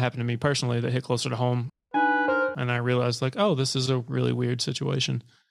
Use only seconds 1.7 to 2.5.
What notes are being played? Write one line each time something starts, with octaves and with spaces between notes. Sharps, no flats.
D4 D#4 B4 G#5
A#4 C5